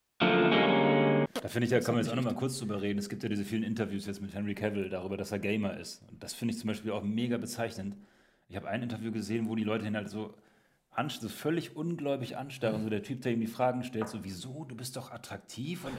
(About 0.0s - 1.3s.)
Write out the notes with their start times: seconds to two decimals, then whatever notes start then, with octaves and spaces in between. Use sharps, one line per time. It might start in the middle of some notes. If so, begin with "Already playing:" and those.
0.21 F#2 D3 F3 A3 A#3
0.52 D3 G3 G#3 A#3 C#4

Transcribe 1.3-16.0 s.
Da finde ich, da kann man jetzt auch noch mal kurz drüber reden. Es gibt ja diese vielen Interviews jetzt mit Henry Cavill darüber, dass er Gamer ist. Und das finde ich zum Beispiel auch mega bezeichnend. Ich habe ein Interview gesehen, wo die Leute ihn halt so, so völlig ungläubig anstarren. So der Typ, der ihm die Fragen stellt, so, wieso, du bist doch attraktiv und